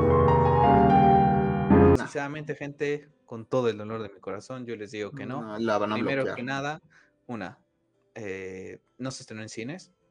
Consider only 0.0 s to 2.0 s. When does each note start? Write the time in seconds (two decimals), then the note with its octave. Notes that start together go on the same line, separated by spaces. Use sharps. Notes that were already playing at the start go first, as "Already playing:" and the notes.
Already playing: F1 D#2 D#3 G#3 C#6
0.10 C6
0.28 A#5
0.45 G#5
0.63 D#2 C#3 G3 F5
0.90 G5
1.70 F2 C#3 F3 G#3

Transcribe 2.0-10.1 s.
Sinceramente, gente, con todo el dolor de mi corazón, yo les digo que no. la van a Primero bloquear. que nada, una, eh, no se estrenó en cines